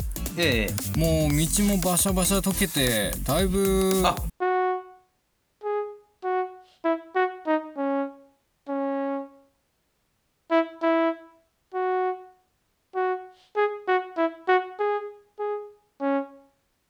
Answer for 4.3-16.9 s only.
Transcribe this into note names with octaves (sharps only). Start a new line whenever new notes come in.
F#4
G#4
F#4
E4
F#4
D#4
C#4
C#4
E4
E4
F#4
F#4
G#4
F#4
E4
F#4
G#4
G#4
C#4